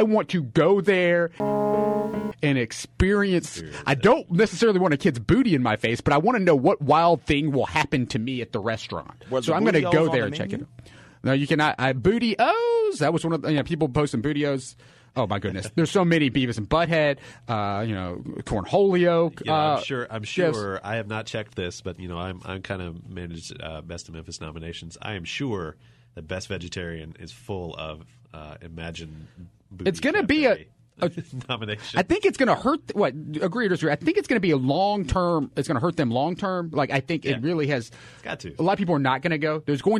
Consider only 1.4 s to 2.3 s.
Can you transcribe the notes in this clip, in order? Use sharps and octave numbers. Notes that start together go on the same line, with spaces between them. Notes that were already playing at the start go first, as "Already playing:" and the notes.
Already playing: C#3 G#3
A3
G#3